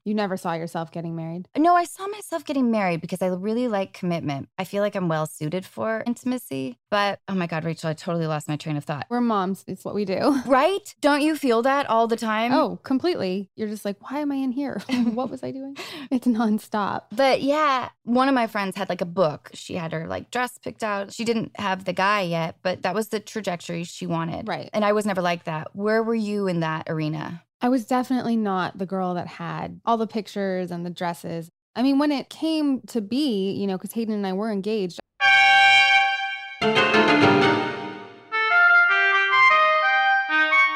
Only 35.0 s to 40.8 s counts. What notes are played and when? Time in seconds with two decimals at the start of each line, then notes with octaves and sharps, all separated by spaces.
35.21 C#5 G5
36.62 A3 F5
36.75 F#4 G#4 C5 C#5 D#5
36.94 A3 A#3 D#4 F4
37.08 D4 G#4 B4 F5 G#5
37.21 A#2 C#3 G3 A#3 B3
37.41 A#3 D#4 F5 F#5 A5
38.32 A4
38.51 F5
38.69 F5
38.90 G4
39.13 G4
39.32 C6
39.50 D#5
39.83 G5
40.30 D#4
40.51 C#6